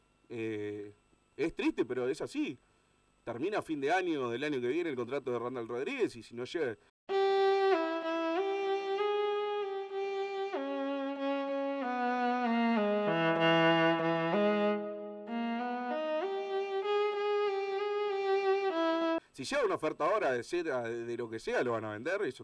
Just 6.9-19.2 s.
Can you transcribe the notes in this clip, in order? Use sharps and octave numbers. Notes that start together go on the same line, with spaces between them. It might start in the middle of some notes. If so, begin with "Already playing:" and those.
G4
E4
E4
G4
G#4
G4
G4
C#4
C#4
C#4
B3
A#3
G#3
E3
E3
E3
G#3
A#3
B3
D#4
G4
G#4
G#4
G4
G#4
G4
E4